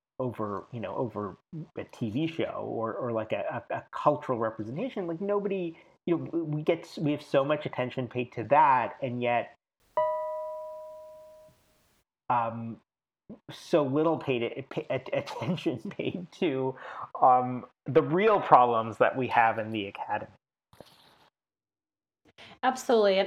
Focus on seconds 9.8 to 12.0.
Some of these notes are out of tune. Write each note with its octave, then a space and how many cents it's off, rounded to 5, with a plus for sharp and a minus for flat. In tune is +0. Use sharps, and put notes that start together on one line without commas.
D#5 +0 B5 -10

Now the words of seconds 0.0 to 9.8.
over you know over a TV show or or like a, a, a, cultural representation. Like nobody, you know, we get we have so much attention paid to that, and yet